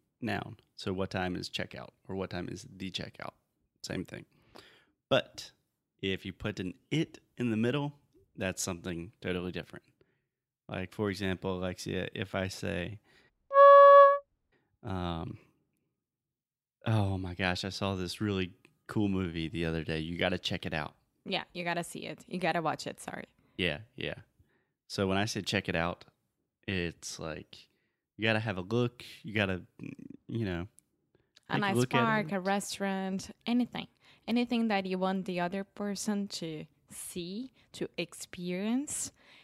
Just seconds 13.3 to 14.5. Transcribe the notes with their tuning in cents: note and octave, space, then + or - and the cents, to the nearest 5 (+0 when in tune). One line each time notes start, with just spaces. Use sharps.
C#5 +25